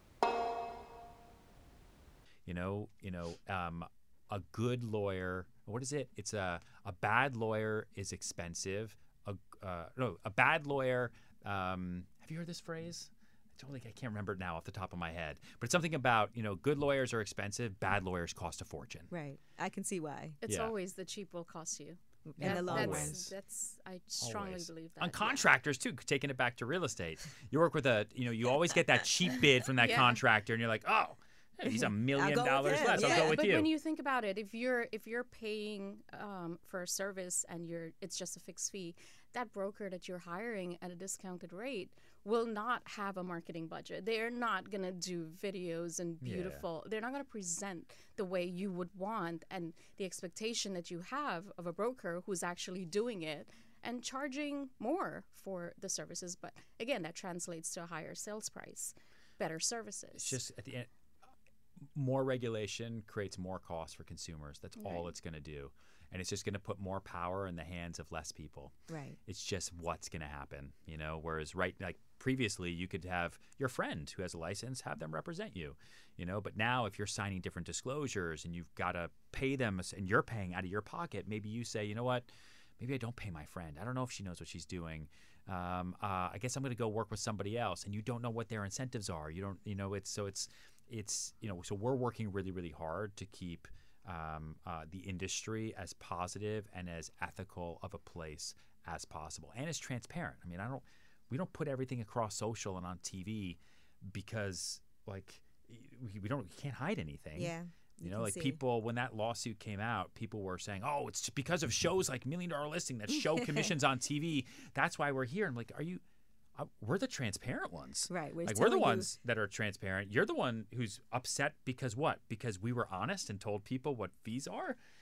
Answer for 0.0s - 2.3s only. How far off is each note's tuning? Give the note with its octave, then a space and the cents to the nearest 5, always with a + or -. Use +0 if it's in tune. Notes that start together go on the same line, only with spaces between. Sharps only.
A#3 -5